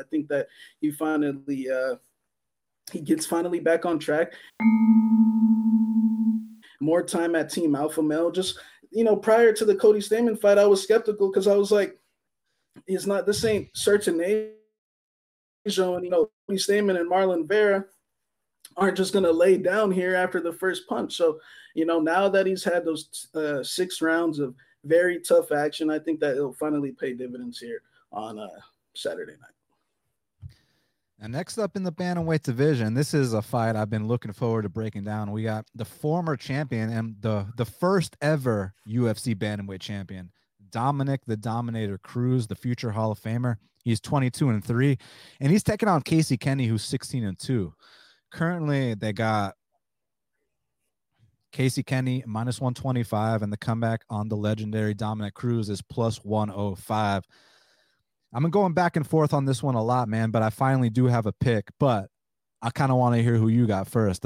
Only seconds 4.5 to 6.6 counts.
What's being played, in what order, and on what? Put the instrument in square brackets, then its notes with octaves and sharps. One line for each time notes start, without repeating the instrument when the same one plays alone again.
[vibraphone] A3 A#3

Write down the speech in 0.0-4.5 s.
I think that he finally uh, he gets finally back on track.